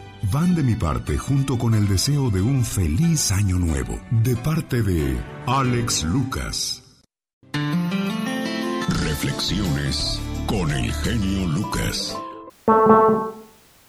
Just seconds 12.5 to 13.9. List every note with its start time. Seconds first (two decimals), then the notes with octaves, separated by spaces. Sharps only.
12.68 A3
12.89 A3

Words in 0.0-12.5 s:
Van de mi parte junto con el deseo de un feliz año nuevo. De parte de Alex Lucas. Reflexiones con el genio Lucas.